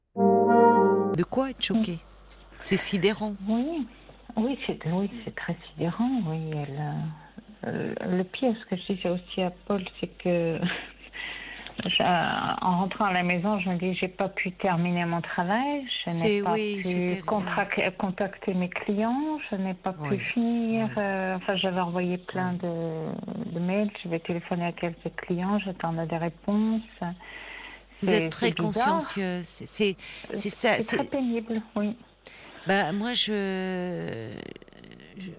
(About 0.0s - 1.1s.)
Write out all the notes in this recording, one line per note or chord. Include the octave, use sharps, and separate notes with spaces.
G#2 G3 A#3
A#3 A#4
G3 G4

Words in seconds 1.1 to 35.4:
a de quoi être choqué. C'est sidérant. Oui, oui, c'est oui, c'est très sidérant. Oui, elle, euh, le pire, ce que je disais aussi à Paul, c'est que en rentrant à la maison, je me dis j'ai pas pu terminer mon travail, je n'ai pas pu contacter mes clients, je n'ai pas pu finir. Euh, enfin, j'avais envoyé plein de, de, mails, j'avais téléphoné à quelques clients, j'attendais des réponses. Vous êtes très consciencieuse. C'est ça. C'est très pénible, oui. Bah, moi, je, je,